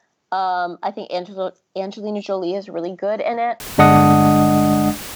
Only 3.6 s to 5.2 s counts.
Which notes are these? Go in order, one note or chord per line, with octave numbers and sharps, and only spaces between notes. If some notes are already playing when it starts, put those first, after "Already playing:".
G1 G#3 D4 D#5 F#5 D#6